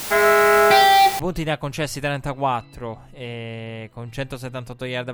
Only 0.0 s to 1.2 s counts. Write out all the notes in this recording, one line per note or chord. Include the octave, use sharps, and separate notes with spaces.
G#3 G#4 E5
G4